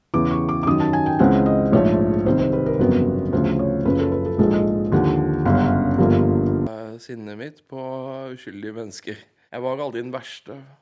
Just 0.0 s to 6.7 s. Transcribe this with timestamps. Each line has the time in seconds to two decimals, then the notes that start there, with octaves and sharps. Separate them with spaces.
0.14 E2 C#3 E3 D6
0.31 C#6
0.49 D6
0.63 D6
0.66 F#2 D#3 F#3 D#6
0.80 A5
0.93 G#5
1.06 G5
1.19 C#2 C#3 E3 G#3 C4 F#5
1.46 D#5
1.72 A#1 G#2 F3 A3 C#5
2.26 C2 C3 D#3 C5
2.39 C5
2.53 B4
2.66 A#4
2.79 G1 F2 C#3 F#3 B3
3.33 D2 C#3 F3 C5
3.59 C#5
3.85 F#1 F#2 C#3 F3 B4
3.99 A4
4.12 B4
4.26 A4
4.38 A#1 G#2 F3 G#3 A4
4.53 D#5
4.92 D#2 D3 F3 F#5
5.45 G1 F#2 C#3 F5
5.55 F#5
5.64 F5
5.98 G1 G2 D3 F3 A#3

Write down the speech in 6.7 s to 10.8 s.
sinnet mitt på uskyldige mennesker. Jeg var aldri den verste,